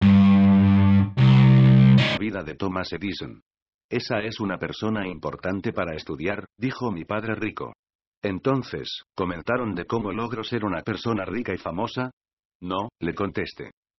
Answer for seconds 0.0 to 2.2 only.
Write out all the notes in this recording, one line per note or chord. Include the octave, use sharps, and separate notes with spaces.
G2
C2
C#4 D#4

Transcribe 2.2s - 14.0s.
vida de Thomas Edison. Esa es una persona importante para estudiar, dijo mi padre rico. Entonces, ¿comentaron de cómo logro ser una persona rica y famosa? No, le contesté.